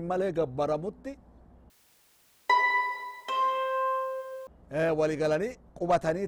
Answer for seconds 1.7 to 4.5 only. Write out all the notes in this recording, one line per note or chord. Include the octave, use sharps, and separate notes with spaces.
B5
C5